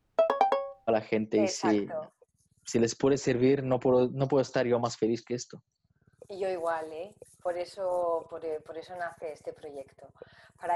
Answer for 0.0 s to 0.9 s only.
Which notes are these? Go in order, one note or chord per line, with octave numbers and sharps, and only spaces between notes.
E5
C#5
G5
C#5